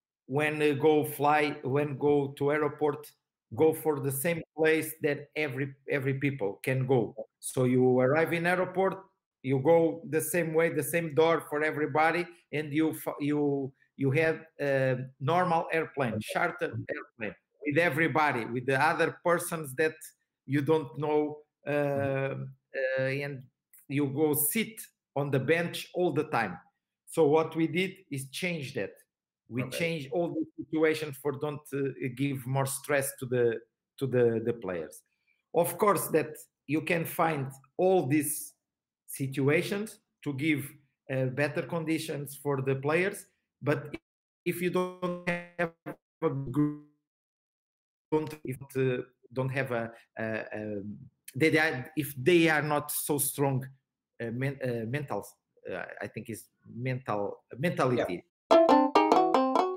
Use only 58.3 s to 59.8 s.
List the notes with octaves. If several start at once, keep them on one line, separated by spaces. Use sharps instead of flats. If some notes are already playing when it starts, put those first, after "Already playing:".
E4 F4 E5
C4 D4
D#4 G4 G#4
E3 F#4
C4
E4 F#4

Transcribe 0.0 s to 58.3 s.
when go fly when go to airport go for the same place that every every people can go. So you arrive in airport you go the same way the same door for everybody and you you you have a normal airplane charter airplane with everybody with the other persons that you don't know uh, uh, and you go sit on the bench all the time. So what we did is change that. We okay. change all the situations for don't uh, give more stress to the to the the players. Of course that you can find all these situations to give uh, better conditions for the players but if you don't have a good don't if uh, don't have a, a, a they are, if they are not so strong uh, men, uh, mental uh, I think is mental mentality yeah.